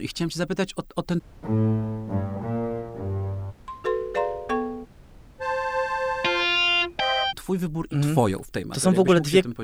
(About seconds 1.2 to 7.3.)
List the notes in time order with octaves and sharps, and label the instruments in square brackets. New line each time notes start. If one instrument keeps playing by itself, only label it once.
[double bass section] A2
G2
A#2
G2
[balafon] C6
F#4 A4 B4 C6
G#4 B4 D5 F5 A#5 C6
B3 A4 G5 C#6
[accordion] C5 A5
[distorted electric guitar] F4
[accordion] C5 D#5 E5 [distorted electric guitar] G5